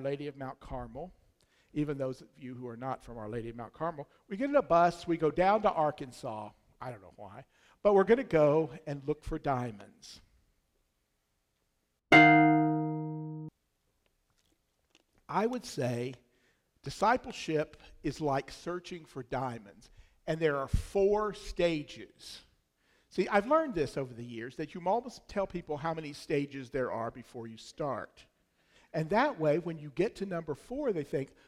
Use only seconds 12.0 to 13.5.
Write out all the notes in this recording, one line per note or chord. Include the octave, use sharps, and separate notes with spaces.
D#3 F5 F#5